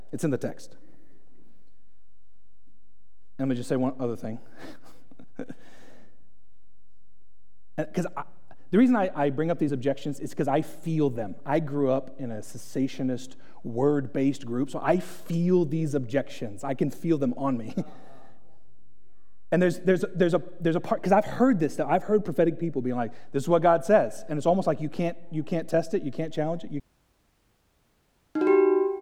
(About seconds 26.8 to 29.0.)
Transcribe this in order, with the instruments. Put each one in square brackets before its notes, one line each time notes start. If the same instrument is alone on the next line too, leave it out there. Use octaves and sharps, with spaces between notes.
[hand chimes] D#4
F#4
G4